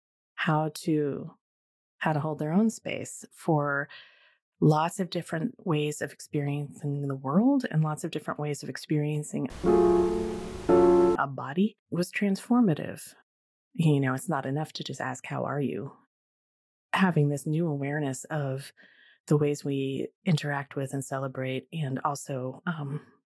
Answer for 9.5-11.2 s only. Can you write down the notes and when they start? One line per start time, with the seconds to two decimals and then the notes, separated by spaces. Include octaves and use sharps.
9.63 F#3 A3 F4 G#4
10.69 F#3 C#4 F4 A4